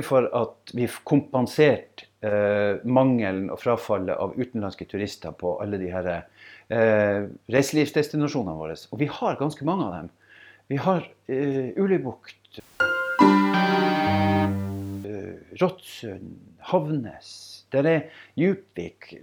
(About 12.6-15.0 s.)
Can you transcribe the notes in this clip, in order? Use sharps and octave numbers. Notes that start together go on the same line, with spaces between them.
C5 F6
G3 D4 B5
F#3 D#4 G5
G2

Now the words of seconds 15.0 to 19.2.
eh, Råtsund, Havnes. Der er Djupvik.